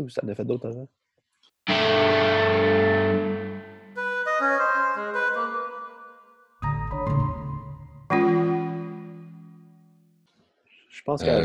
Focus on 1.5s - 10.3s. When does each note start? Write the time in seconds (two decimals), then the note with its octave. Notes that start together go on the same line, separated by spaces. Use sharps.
1.68 G2 A3
3.97 B4
4.26 D#5
4.40 C#4
4.59 C5
4.96 G#3
5.15 B4
5.35 A#3
6.62 A1 D3 A#5 D#6
6.91 D3 D4 C#5 B5
7.07 D#2 A2 C#3 C4 C6
7.20 D#4
8.10 E3 G#3 C#4 F4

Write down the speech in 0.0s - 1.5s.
ça, ou ça en a fait d'autres avant?